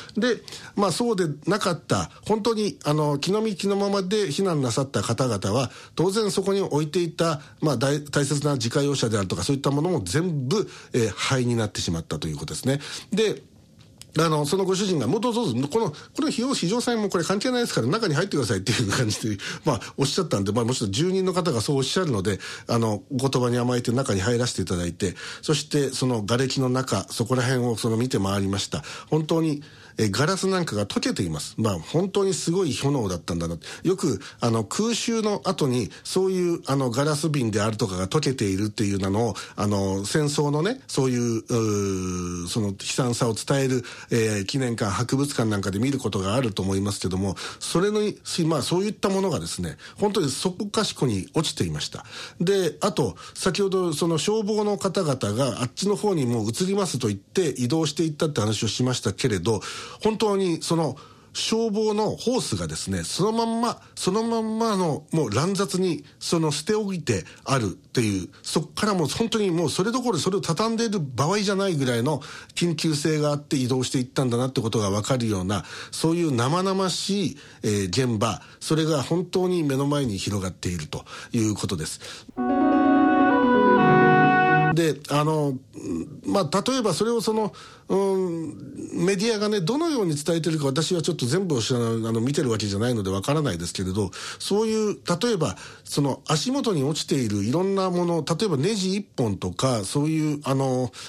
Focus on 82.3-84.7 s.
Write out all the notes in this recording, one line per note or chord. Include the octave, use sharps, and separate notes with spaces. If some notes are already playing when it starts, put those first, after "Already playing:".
B3 F#4
C#4
D#4
C#4
D#4
C#4
C#4
C#4
B4
B3
G#3
F#3
D#3 F#4
C#3
D#3
C#3
D#3
D#3